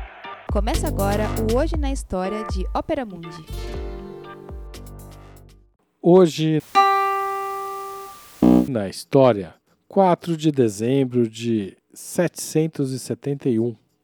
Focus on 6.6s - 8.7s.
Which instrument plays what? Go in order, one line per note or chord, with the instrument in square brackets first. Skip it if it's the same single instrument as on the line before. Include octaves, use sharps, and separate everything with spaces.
[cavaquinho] G4
[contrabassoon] B1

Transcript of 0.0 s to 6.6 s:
Começa agora o Hoje na História de Ópera Mundi. Hoje